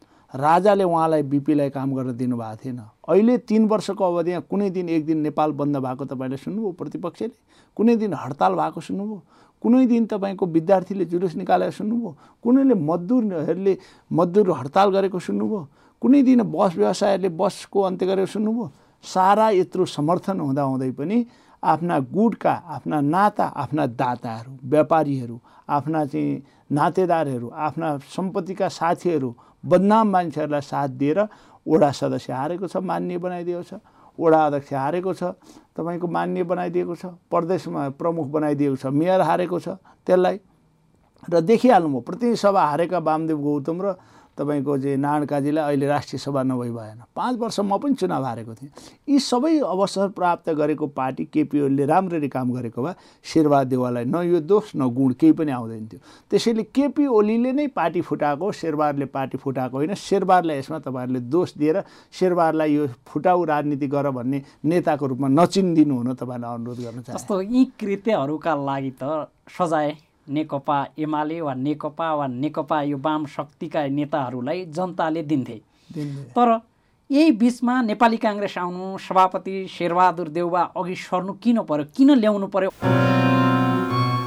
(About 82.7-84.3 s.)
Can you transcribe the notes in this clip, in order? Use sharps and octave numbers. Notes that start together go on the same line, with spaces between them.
B2 F#3 G3 C4 F4
B2 C#6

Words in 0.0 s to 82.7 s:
राजाले उहाँलाई बिपीलाई काम गर्न दिनुभएको थिएन। अहिले तिन वर्षको अवधिमा कुनै दिन एक दिन नेपाल बन्द भएको तपाईँले सुन्नुभयो प्रतिपक्षले? कुनै दिन हडताल भएको सुन्नुभयो? कुनै दिन तपाईँको विद्यार्थीले जुलुस निकालेर सुन्नुभयो? कुनैले मजदुरहरूले मजदुर हडताल गरेको सुन्नुभयो? कुनै दिन बस व्यवसायहरूले बसको अन्त्य गरेको सुन्नुभयो? सारा यत्रो समर्थन हुँदाहुँदै पनि आफ्ना गुटका आफ्ना नाता आफ्ना दाताहरू व्यापारीहरू आफ्ना चाहिँ नातेदारहरू आफ्ना सम्पत्तिका साथीहरू बदनाम मान्छेहरूलाई साथ दिएर वडा सदस्य हारेको छ मान्य बनाइदिएको छ वडा अध्यक्ष हारेको छ तपाईँको मान्य बनाइदिएको छ प्रदेशमा प्रमुख बनाइदिएको छ मेयर हारेको छ त्यसलाई र देखिहाल्नुभयो प्रतिनिधि सभा हारेका वामदेव गौतम र तपाईँको चाहिँ नारायण काजीलाई अहिले राष्ट्रिय सभा नभई भएन। पाँच वर्ष म पनि चुनाव हारेको थिएँ। यी सबै अवसर प्राप्त गरेको पार्टी केपी ओलीले राम्ररी काम गरेको भए शेरबहादुर देवाललाई न यो दोष न गुण केही पनि आउँदैन थियो। त्यसैले केपी ओलीले नै पार्टी फुटाएको शेरबहादुरले पार्टी फुटाएको होइन शेरबहादुरलाई यसमा तपाईँहरूले दोष दिएर शेरबहादुरलाई यो फुटाउ राजनीति गर भन्ने नेताको रूपमा नचिनिदिनु हुन तपाईँलाई अनुरोध गर्न चाहन्छु जस्तो यी कृत्यहरूका लागि त सजाय नेकपा एमाले वा नेकपा वा नेकपा यो वाम शक्तिका नेताहरूलाई जनताले दिन्थे। तर यही बिचमा नेपाली काङ्ग्रेस आउनु सभापति शेरबहादुर देउबा अघि सर्नु किन पर्यो किन ल्याउनु पर्यो